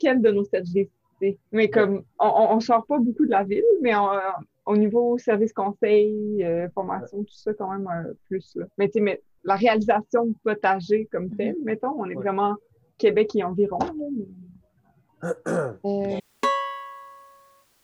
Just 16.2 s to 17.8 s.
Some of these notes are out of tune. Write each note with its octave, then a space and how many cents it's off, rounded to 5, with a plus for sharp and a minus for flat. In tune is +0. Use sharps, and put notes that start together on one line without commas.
C#5 -5 B5 +0